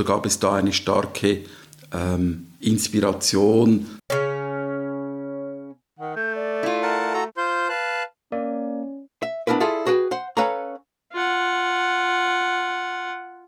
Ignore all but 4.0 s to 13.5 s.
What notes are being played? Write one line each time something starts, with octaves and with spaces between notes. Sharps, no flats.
C#3 C#4
D#3 F#5
A3 G6
D5
E4 F4
A#4 F#5 A5
F#4 A4 A#5
F4 C5 C6 G6
B4 F5 A5 F#6
A#3 C#4 D5
E5
B3 D4 E4 A#4 B4
E4 F4 G#4 A4 D5 E5
F#4 G#4 B4 G5
C5 F#5
C#4 A4 B4 C#5 F5 A#5
F4 F#5